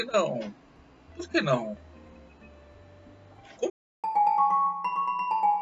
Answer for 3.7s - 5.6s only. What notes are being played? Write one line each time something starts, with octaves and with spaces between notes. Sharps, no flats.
A5
G#5
A5
C#6
C#6
B5
C#6
B5
B5
A5
G#5